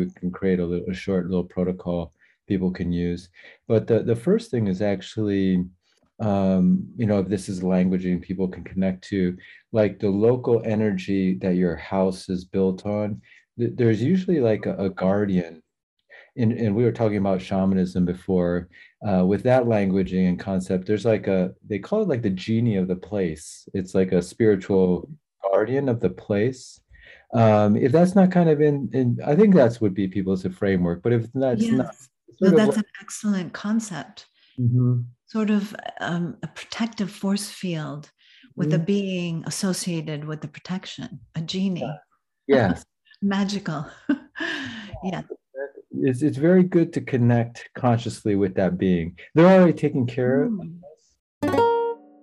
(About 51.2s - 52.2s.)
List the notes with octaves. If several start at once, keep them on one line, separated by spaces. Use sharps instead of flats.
D4
F#4
C#4
A#4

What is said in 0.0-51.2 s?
we can create a, little, a short little protocol people can use. But the, the first thing is actually um, you know, if this is languaging people can connect to, like the local energy that your house is built on, th- there's usually like a, a guardian. And, and we were talking about shamanism before. Uh, with that languaging and concept, there's like a, they call it like the genie of the place. It's like a spiritual guardian of the place. Um, if that's not kind of in, in I think that's would be people's framework. But if that's yes. not, no, that's an excellent concept. Mm-hmm sort of um, a protective force field with mm. a being associated with the protection, a genie. Yeah. Magical. yeah. It's, it's very good to connect consciously with that being. They're already taken care mm.